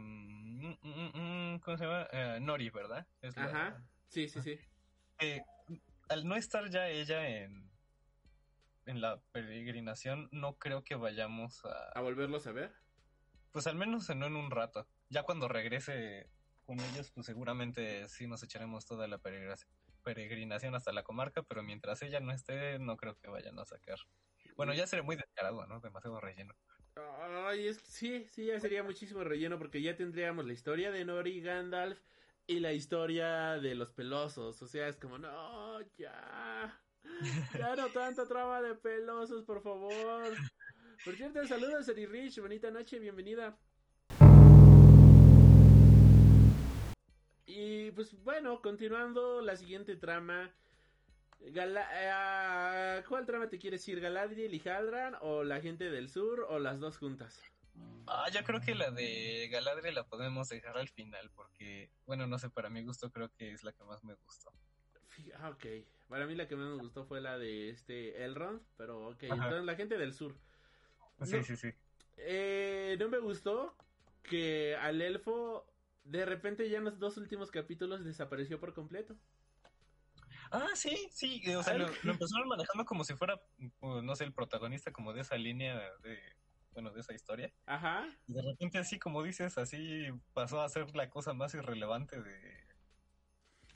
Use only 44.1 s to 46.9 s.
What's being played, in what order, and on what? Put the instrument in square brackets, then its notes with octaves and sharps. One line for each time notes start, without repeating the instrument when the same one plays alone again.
[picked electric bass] B1 G#2 D3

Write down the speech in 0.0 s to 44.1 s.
mm, mm, mm, ¿Cómo se llama? Eh, Nori, ¿verdad? Es la- Ajá. Sí, sí, sí. eh, al no estar ya ella en, en la peregrinación, no creo que vayamos a... A volverlos a ver. Pues al menos en, no en un rato. Ya cuando regrese con ellos, pues seguramente sí nos echaremos toda la peregrina- peregrinación hasta la comarca, pero mientras ella no esté, no creo que vayan a sacar. Bueno, ya sería muy descarado, ¿no? Demasiado relleno. Ay, es sí, sí, ya sería muchísimo relleno porque ya tendríamos la historia de Nori Gandalf y la historia de los pelosos. O sea, es como, no, ya. Ya no tanta trama de pelosos, por favor. Por cierto, saludos a Rich, bonita noche, bienvenida.